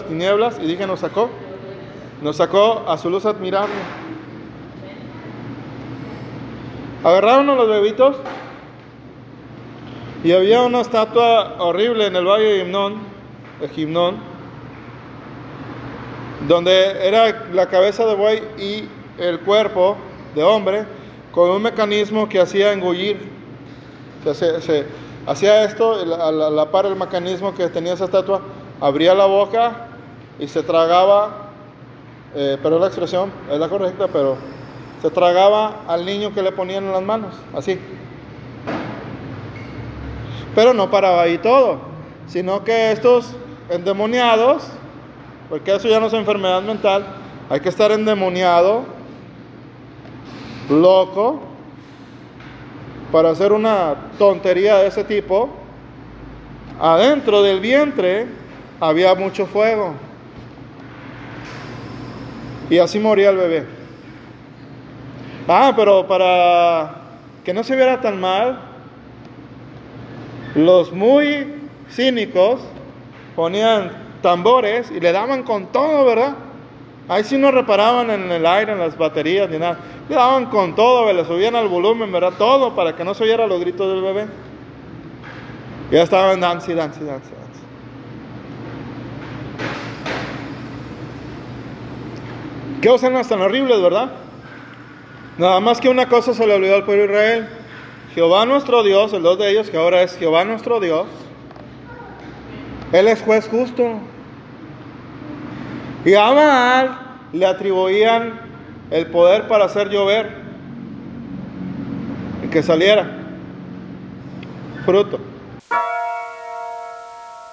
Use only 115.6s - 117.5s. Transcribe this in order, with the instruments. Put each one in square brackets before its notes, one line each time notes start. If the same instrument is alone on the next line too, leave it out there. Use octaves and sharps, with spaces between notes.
[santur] A#4 C#5 E5 F5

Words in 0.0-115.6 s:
tinieblas, y dije nos sacó, nos sacó a su luz admirable. Agarraron los bebitos y había una estatua horrible en el valle de Himnón, de donde era la cabeza de buey y el cuerpo de hombre con un mecanismo que hacía engullir. Hacía esto, a la, par el mecanismo que tenía esa estatua, abría la boca y se tragaba, eh, pero la expresión es la correcta, pero se tragaba al niño que le ponían en las manos, así. Pero no paraba ahí todo, sino que estos endemoniados, porque eso ya no es enfermedad mental, hay que estar endemoniado, loco, para hacer una tontería de ese tipo. Adentro del vientre había mucho fuego. Y así moría el bebé. Ah, pero para que no se viera tan mal, los muy cínicos ponían tambores y le daban con todo, ¿verdad? Ahí sí no reparaban en el aire, en las baterías ni nada. Le daban con todo, le subían al volumen, ¿verdad? Todo para que no se oyera los gritos del bebé. Ya estaban dance, dance, dance, dance. Qué oceanos tan horribles, ¿verdad? Nada más que una cosa se le olvidó al pueblo de Israel. Jehová nuestro Dios, el dos de ellos que ahora es Jehová nuestro Dios, Él es juez justo. Y a Baal le atribuían el poder para hacer llover y que saliera. fruto.